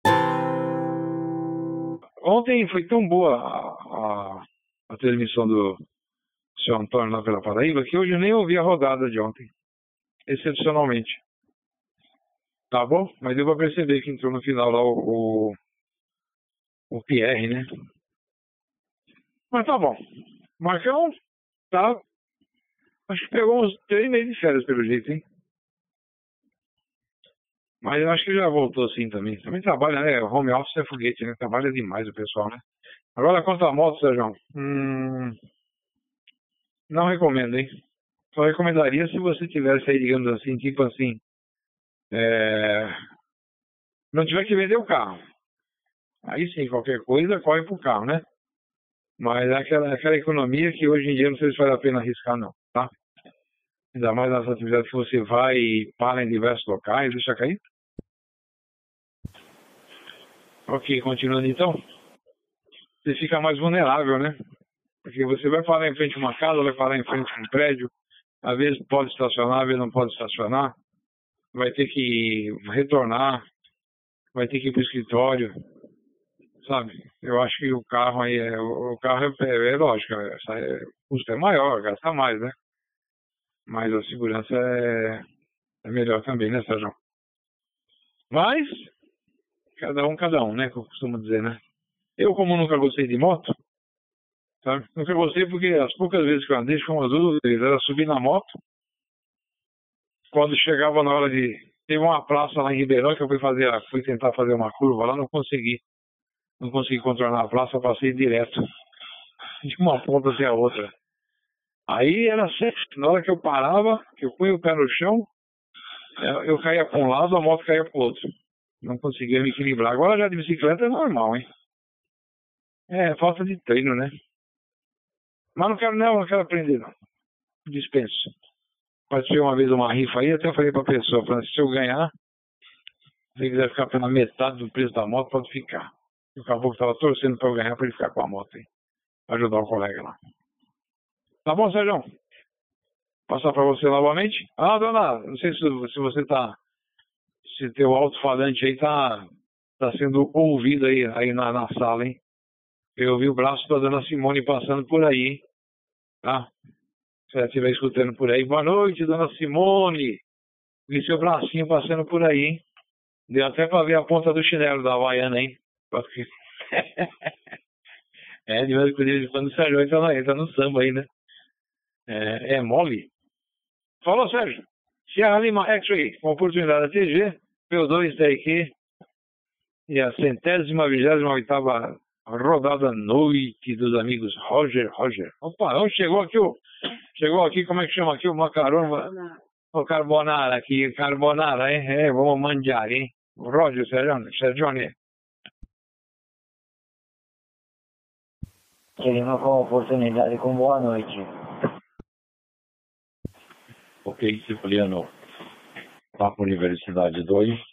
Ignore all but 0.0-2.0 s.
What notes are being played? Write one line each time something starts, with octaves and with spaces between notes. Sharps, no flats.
C3 E3 C4 A5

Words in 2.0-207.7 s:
ontem foi tão boa a, a, a transmissão do seu Antônio lá pela Paraíba que hoje eu nem ouvi a rodada de ontem excepcionalmente. Tá bom? Mas deu pra perceber que entrou no final lá o, o, o Pierre, né? Mas tá bom. Marcão tá. Acho que pegou uns três meses de férias pelo jeito, hein? Mas eu acho que já voltou assim também. Também trabalha, né? Home office é foguete, né? Trabalha demais o pessoal, né? Agora quanto à moto, Sérgio, hum, não recomendo, hein? só recomendaria se você tivesse aí, digamos assim, tipo assim, é, não tiver que vender o carro. Aí sim, qualquer coisa, corre pro carro, né? Mas é aquela, aquela economia que hoje em dia não sei se vale a pena arriscar, não, tá? Ainda mais nas atividades que você vai e para em diversos locais, deixa cair. Ok, continuando então. Você fica mais vulnerável, né? Porque você vai parar em frente a uma casa, vai parar em frente a um prédio, às vezes pode estacionar, às vezes não pode estacionar. Vai ter que retornar, vai ter que ir para o escritório, sabe? Eu acho que o carro aí, é, o carro é, é, é lógico, é, o custo é maior, gasta mais, né? Mas a segurança é, é melhor também, né, Sérgio? Mas, cada um, cada um, né? Que eu costumo dizer, né? Eu, como nunca gostei de moto, sabe? Nunca gostei porque as poucas vezes que eu andei com as duas vezes era subir na moto. Quando chegava na hora de. Teve uma praça lá em Ribeirão que eu fui fazer, fui tentar fazer uma curva lá, não consegui. Não consegui contornar a praça, passei direto. De uma ponta até a outra. Aí era sempre, na hora que eu parava, que eu punha o pé no chão, eu, eu caía para um lado, a moto caía para o outro. Não conseguia me equilibrar. Agora já de bicicleta é normal, hein? É, falta de treino, né? Mas não quero não, não quero aprender não. Dispenso. Participei uma vez de uma rifa aí, até falei pra pessoa, falando, se eu ganhar, se quiser ficar pela metade do preço da moto, pode ficar. E o caboclo estava torcendo para eu ganhar para ele ficar com a moto aí. Ajudar o colega lá. Tá bom, Sérgio? Passar para você novamente. Ah, dona, não sei se, se você tá. Se teu alto-falante aí tá, tá sendo ouvido aí, aí na, na sala, hein? Eu vi o braço da dona Simone passando por aí, hein? Tá? Se ela estiver escutando por aí. Boa noite, dona Simone. Vi seu bracinho passando por aí, hein? Deu até pra ver a ponta do chinelo da Havaiana, hein? é, de vez em quando o Sérgio entra, entra no samba aí, né? É, é mole. Falou, Sérgio. Sierra Lima X-Ray, com oportunidade da TG, P2 TRQ e a centésima, vigésima oitava rodada noite dos amigos Roger, Roger. Opa, onde chegou aqui o... Chegou aqui, como é que chama aqui o macarrão? O carbonara aqui, carbonara, hein? É, vamos manjar, hein? Roger, Sérgio, Sérgio. Queremos com oportunidade com boa noite. Ok, Cipriano. Papa Universidade 2,